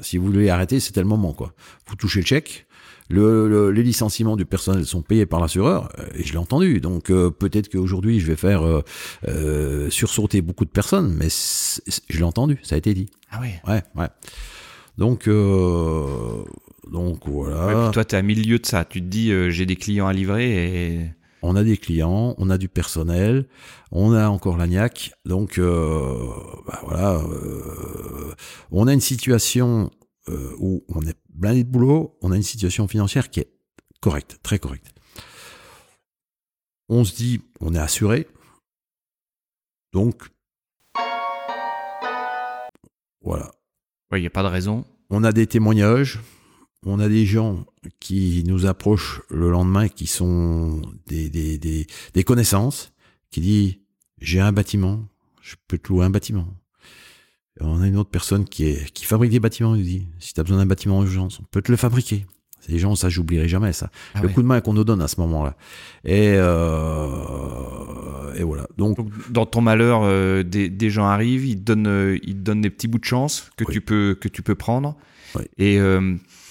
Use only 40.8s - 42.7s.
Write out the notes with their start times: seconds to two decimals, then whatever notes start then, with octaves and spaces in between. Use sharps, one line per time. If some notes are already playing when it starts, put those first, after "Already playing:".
40.95 C#5 F5 A#5 C#6
41.48 D5 G5 A#5
42.02 B4 D#5 F#5 A5